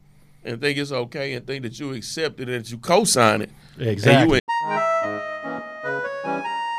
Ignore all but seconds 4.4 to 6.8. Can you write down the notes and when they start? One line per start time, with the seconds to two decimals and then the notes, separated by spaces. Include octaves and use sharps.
4.49 A#5
4.62 D#3 G#3
4.70 G5
4.76 E5
5.03 G#2 D#5
5.44 E3 A#3 C#4
5.84 C#3 B4
6.04 C#5
6.24 E3 G3 C#4 G#5
6.44 A#5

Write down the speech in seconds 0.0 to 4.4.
and think it's okay and think that you accept it and that you co-sign it. Exactly.